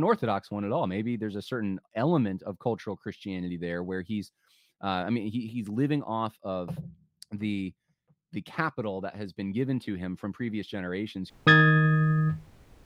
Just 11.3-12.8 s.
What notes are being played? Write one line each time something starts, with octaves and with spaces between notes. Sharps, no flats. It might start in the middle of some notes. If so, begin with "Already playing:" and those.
D#3 D#6 G#6 A6